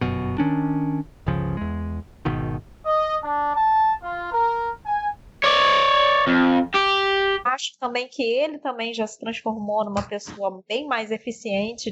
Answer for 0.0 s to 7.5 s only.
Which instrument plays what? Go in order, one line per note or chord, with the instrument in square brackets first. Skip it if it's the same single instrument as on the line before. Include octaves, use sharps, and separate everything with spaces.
[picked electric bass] G1 F#2 B2
D#3 C#4 D4
G1 C#2 C#3 F3
E2 G#3
G#1 B2 D#3
[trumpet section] D#5
D4
A5
F4
A#4
G#5
[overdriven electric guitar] C#5 D5
F2
G4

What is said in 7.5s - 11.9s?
acho também que ele também já se transformou numa pessoa bem mais eficiente